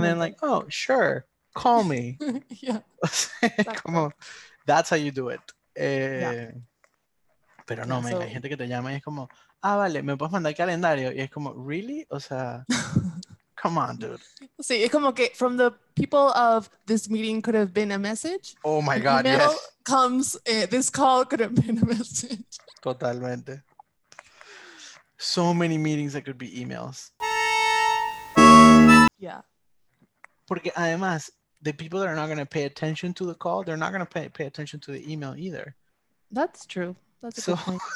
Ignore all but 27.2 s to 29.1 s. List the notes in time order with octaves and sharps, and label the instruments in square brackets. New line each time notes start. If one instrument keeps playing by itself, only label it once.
[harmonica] A4 A#5
[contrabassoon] D#2 [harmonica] C#5 E5
[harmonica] A5 B5 E6